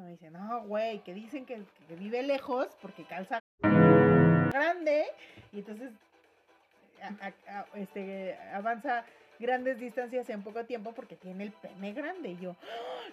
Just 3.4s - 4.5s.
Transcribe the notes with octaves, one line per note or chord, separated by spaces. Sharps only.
G#2 C#3 E3 B3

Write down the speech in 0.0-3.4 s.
me dice, no, güey, que dicen que, que vive lejos porque calza